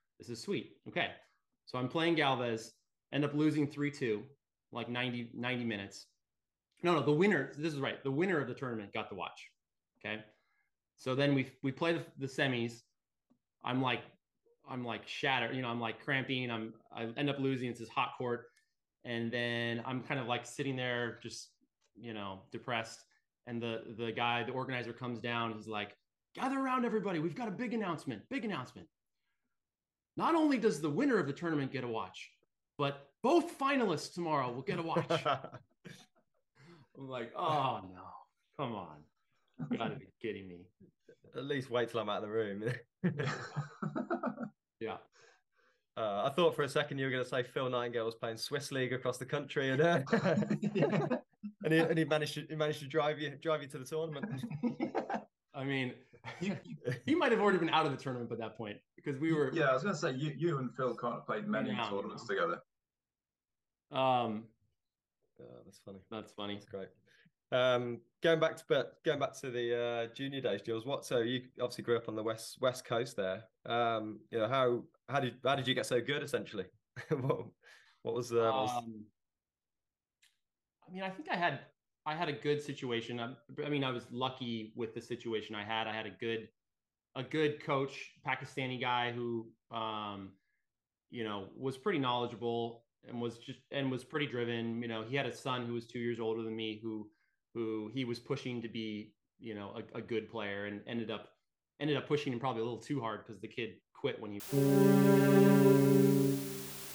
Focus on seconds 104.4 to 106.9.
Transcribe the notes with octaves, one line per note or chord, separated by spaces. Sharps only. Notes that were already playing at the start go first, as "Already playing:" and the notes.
C#3 G3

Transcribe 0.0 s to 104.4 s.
this is sweet. Okay. So I'm playing Galvez, end up losing 3-2, like 90, 90 minutes. No, no, the winner, this is right. The winner of the tournament got the watch. Okay. So then we we play the, the semis. I'm like, I'm like shattered, you know, I'm like cramping. I'm I end up losing. It's this hot court. And then I'm kind of like sitting there just, you know, depressed and the the guy the organizer comes down he's like gather around everybody we've got a big announcement big announcement not only does the winner of the tournament get a watch but both finalists tomorrow will get a watch i'm like oh no come on you gotta be kidding me at least wait till i'm out of the room yeah uh, I thought for a second you were going to say Phil Nightingale was playing Swiss league across the country, and uh, yeah and he, and he managed to he managed to drive you drive you to the tournament. I mean, he, he might have already been out of the tournament by that point because we were. Yeah, I was going to say you you and Phil can't have played many yeah, tournaments together. Um, oh, that's funny. That's funny. That's great. Um, going back to but going back to the uh, junior days, Jules. What? So you obviously grew up on the west west coast there. Um, you know how how did how did you get so good? Essentially, what, what was, uh, what was... Um, I mean, I think I had I had a good situation. I, I, mean, I was lucky with the situation I had. I had a good a good coach, Pakistani guy who um, you know, was pretty knowledgeable and was just and was pretty driven. You know, he had a son who was two years older than me who who he was pushing to be, you know, a, a good player and ended up ended up pushing him probably a little too hard because the kid quit when he